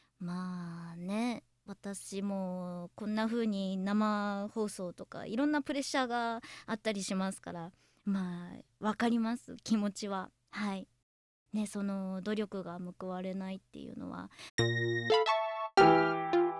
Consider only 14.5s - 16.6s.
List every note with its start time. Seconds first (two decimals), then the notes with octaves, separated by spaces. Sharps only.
14.58 A#2 A#6
15.10 A4 F5 B5
15.26 E5 A5 C#6
15.77 E3 G4 F6
16.33 F4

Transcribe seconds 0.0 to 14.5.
まあね私もこんな風に生放送とかいろんなプレッシャーがあったりしますからまあ分かります気持ちははいねその努力が報われないっていうのは